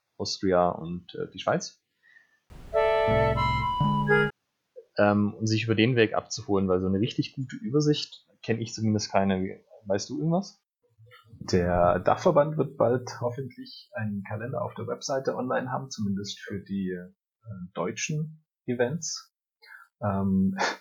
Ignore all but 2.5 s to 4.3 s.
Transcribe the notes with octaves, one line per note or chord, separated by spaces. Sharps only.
A4 D5 E5
C2 A2
B5 C6 E6
B5
D3 G#3
G#4 A#4 G#6